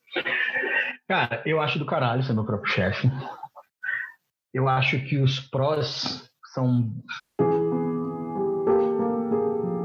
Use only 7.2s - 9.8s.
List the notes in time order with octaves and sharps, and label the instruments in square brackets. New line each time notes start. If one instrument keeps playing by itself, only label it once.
[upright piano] E3 G#4
B3
B3
G3
A#3 G4 A4
A#3
A#3 G#4
F3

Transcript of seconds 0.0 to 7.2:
Cara, eu acho do caralho ser meu próprio chefe. Eu acho que os prós são